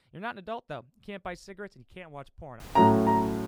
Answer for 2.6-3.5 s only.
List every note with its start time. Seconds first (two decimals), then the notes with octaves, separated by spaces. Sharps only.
2.75 A2 F#3 A3 C#4 A#5
3.07 A#5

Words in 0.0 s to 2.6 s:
You're not an adult though. You can't buy cigarettes and you can't watch porn.